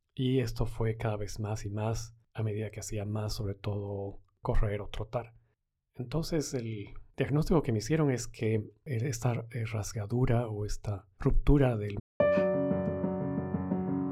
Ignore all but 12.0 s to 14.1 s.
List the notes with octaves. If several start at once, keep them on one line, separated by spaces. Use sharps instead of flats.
F#2 D5
F#3
C#3
F#2
F#2
F#3
C#3
F#2
F#2
F#3
C#3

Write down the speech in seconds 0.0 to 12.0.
Y esto fue cada vez más y más a medida que hacía más, sobre todo correr o trotar. Entonces el diagnóstico que me hicieron es que esta eh, rasgadura o esta ruptura del